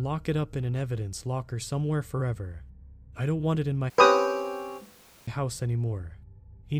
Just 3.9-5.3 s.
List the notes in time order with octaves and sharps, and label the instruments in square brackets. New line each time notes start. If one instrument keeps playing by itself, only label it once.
[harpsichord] C4 C#4 G4 [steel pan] B4 D#6